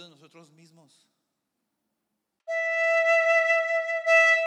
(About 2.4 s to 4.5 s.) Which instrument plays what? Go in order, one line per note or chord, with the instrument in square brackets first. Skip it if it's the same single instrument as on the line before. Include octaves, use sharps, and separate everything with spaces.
[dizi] E5
E5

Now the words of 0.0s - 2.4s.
de nosotros mismos.